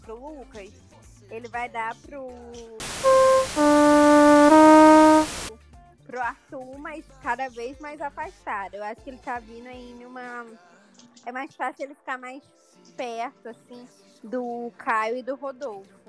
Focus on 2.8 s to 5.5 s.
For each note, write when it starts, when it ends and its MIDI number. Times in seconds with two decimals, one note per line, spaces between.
3.04 3.42 72
3.58 4.47 62
4.50 5.20 63